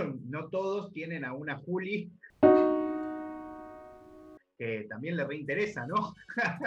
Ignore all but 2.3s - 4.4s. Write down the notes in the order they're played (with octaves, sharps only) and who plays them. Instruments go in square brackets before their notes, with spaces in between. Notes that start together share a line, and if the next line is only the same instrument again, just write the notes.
[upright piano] D#4 F#4